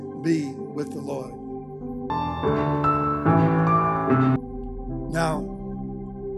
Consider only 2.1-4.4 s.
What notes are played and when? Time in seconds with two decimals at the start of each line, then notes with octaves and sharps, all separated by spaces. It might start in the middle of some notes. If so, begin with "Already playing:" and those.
Already playing: E1 E2 D3 A5 C6 D6
2.43 D2 D3 A3
2.84 E6
3.25 A1 A2 E3
3.67 D6
4.08 C3 A3